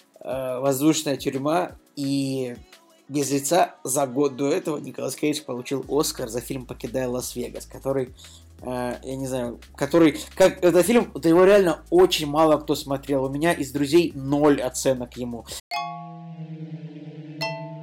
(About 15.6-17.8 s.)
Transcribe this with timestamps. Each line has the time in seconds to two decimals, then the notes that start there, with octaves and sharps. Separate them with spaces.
15.71 E3 F5 G#5 C#6
15.99 E3
16.28 D#3
16.57 D3
16.99 D3
17.41 D#3 E5 A5 C6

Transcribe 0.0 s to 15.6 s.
э, «Воздушная тюрьма» и «Без лица». За год до этого Николас Кейдж получил Оскар за фильм «Покидая Лас-Вегас», который я не знаю, который, как этот фильм, вот его реально очень мало кто смотрел. У меня из друзей ноль оценок ему.